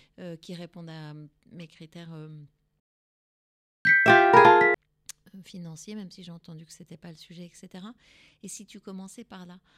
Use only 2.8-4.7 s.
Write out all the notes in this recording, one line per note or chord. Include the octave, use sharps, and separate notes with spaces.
G6 B6 C#7
F4 G4 E5
G#4 A#4 B5
F4 A5
B6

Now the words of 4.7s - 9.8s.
financiers, même si j'ai entendu que ce n'était pas le sujet, etc. Et si tu commençais par là.